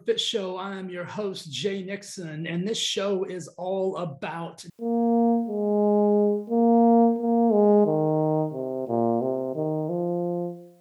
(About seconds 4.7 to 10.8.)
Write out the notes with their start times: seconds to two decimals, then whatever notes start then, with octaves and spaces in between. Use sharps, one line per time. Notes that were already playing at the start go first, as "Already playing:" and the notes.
4.81 A#3
5.49 G#3
6.50 A#3
7.19 A#3
7.52 G#3
7.86 D#3
8.54 C3
8.88 A#2
9.21 C3
9.56 D#3
9.89 F3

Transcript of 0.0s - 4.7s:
Fit Show. I am your host, Jay Nixon, and this show is all about